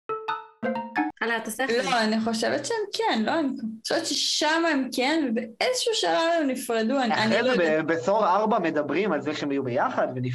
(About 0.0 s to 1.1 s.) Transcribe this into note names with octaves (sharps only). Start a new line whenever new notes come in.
A4
A5 A#5 D#6 E6 F#6
A3 A#3 B4 C5 F5
A#5
D4 D#4 F#5 G#5 G#6 A6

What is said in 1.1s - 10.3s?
את השכל? לא, אני חושבת שהם כן, לא, אני חושבת ששם הם כן, ובאיזשהו שלב הם נפרדו, אני אני אחרי לא זה יודעת. ב- בתור ארבע מדברים על זה שהם יהיו ביחד